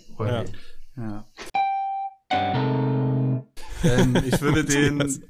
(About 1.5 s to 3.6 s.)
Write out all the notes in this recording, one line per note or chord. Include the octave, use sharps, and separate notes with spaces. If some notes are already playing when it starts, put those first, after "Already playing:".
G5
G2 G3 C#4 D#5 F#5
C3 G#3 A3 D#4 A4 A#4